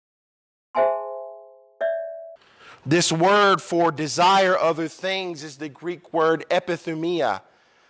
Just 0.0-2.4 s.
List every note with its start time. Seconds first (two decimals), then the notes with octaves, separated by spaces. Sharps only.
0.75 G#4 C5 E5 G#5 A5 C6
1.81 C#5 D5 E5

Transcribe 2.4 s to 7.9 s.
This word for desire other things is the Greek word epithumia.